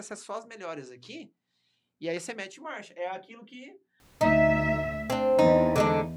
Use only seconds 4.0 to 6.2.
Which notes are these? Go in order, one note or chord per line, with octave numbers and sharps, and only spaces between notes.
D2 D#4 E5
C4 D4
E2 E3 D#4
D3 G#3 D4